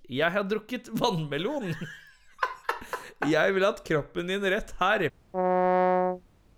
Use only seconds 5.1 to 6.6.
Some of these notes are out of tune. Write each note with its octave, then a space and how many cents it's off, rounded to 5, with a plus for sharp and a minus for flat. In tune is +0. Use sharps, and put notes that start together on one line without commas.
F#3 -25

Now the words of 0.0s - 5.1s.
Jeg har drukket vannmelon. Jeg vil at kroppen din rett her.